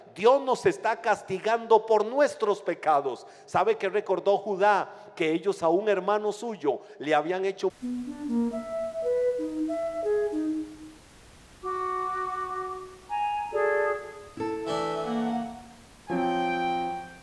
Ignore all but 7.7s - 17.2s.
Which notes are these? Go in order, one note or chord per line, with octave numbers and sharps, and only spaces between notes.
B3
D4
A#3
E5
B4
D#4
E5
G#4
D#4
F#4 D6
G#5 A#5
F#4 G#4 A4 D5
E4 A4
E3 A3 D4 E5
A#3 F#5
F3 F#3 C4 G5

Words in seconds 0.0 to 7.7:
Dios nos está castigando por nuestros pecados. ¿Sabe que recordó Judá que ellos a un hermano suyo le habían hecho